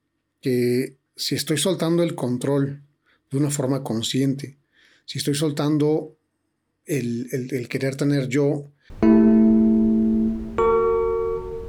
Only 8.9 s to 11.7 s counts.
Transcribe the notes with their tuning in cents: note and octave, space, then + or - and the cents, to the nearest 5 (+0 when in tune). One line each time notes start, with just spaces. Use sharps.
A3 +15 E4 +0 G4 +20
F#4 +0 A#4 -40 C#6 +40